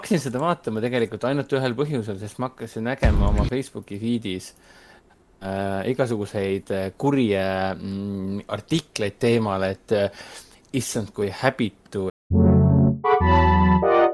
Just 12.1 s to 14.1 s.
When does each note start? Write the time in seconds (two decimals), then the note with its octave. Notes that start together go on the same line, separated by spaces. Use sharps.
12.30 F2 C#3 F#3 A3
13.04 G#4 A4 F#5 B5 C#6 D6
13.20 E2 F#3 A5 B5
13.82 F4 G4 A#4 D5 D#5 F#5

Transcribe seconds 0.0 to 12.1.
hakkasin seda vaatama tegelikult ainult ühel põhjusel, sest ma hakkasin nägema oma Facebooki feed'is äh, äh, igasuguseid äh, kurje mm, artikleid teemal, et äh, issand, kui häbitu,